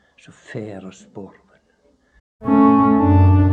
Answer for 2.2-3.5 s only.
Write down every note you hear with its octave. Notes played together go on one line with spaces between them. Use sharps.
A3 C#4
F#2 D4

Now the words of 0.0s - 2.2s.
så fer sporven.